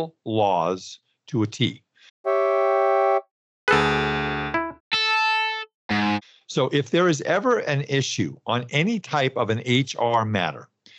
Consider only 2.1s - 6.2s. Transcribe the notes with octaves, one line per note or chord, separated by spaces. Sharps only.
G4 C#5 E5 G5
D2 G#4 A4 B4
E4
A4
G#2